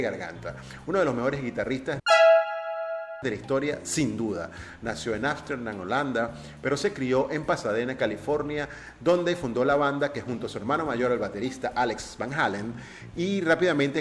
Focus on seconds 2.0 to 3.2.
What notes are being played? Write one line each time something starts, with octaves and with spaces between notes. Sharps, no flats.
E5 G#5 F6